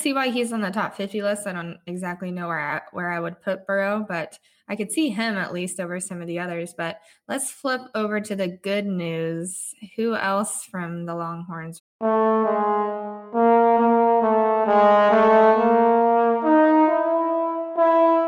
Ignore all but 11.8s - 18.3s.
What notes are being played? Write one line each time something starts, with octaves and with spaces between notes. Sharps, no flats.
A3
G#3
A#3
A#3
A3
G#3
A3
A#3
D#4
E4
E4